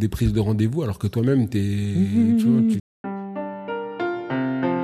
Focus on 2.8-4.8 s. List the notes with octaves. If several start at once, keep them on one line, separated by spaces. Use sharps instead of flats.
G3
D4
A#4
F4
C3
F3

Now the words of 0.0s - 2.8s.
des- prises de rendez-vous alors que toi-même t'es, tu vois, tu